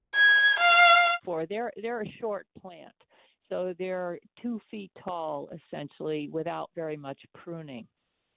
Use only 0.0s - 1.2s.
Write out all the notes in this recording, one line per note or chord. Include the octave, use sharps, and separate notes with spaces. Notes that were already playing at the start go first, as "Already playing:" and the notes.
G#6
F5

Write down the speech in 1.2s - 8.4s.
for they're they're a short plant so they're two feet tall essentially without very much pruning.